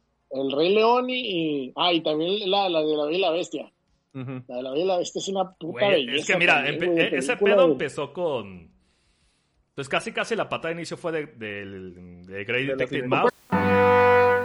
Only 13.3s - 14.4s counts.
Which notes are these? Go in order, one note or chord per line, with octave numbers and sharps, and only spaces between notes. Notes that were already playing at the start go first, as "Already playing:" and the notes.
G2 B3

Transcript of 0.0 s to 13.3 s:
El Rey León y, ah, y también la, la de la Bella Bestia. La de la Bella Bestia es una puta belleza. Es que mira, ese pedo empezó con. Pues casi casi la pata de inicio fue de, de, de Grey Detective Mouse.